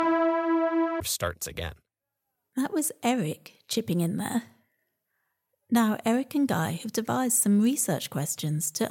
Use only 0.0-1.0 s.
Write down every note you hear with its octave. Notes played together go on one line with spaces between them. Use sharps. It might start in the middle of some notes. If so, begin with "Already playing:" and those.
Already playing: E4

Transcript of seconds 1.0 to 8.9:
of starts again. That was eric chipping in there now, Eric and Guy have devised some research questions to